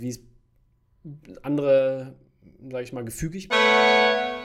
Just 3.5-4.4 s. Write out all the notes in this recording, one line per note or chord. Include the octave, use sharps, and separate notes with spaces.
A3 B3 C#5 F#5